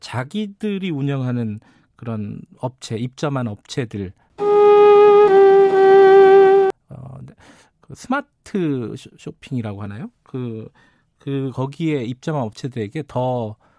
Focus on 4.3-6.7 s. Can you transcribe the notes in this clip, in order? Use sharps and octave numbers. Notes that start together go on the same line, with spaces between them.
G#4
G4
G4